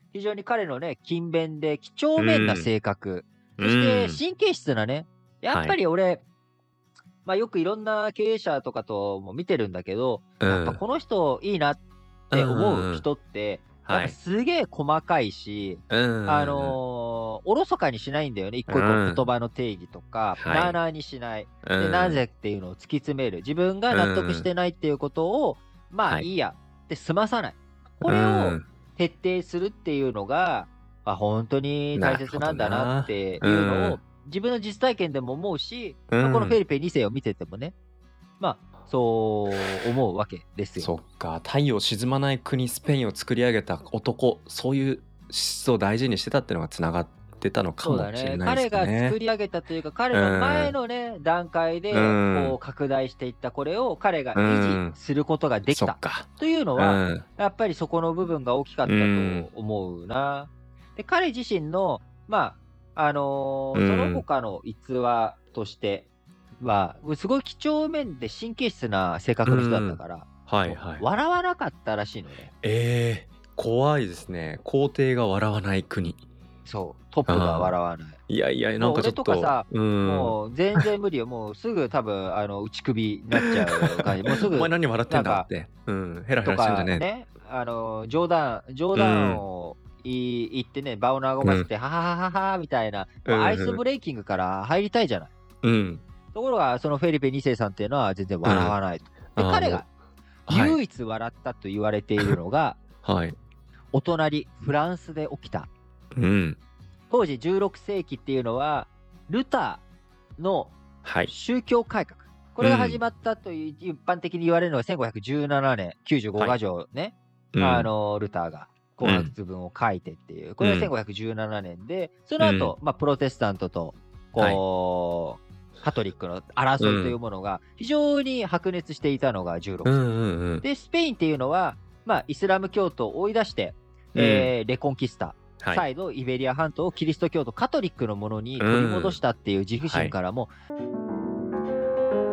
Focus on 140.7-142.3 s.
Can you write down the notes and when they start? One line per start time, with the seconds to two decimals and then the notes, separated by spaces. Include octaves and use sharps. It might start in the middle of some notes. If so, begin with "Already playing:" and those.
Already playing: D4
140.79 B2
140.93 A3
141.08 C2
141.23 B2
141.38 B2
141.52 D2
141.68 C4
141.82 C4
141.97 C4
142.11 G#3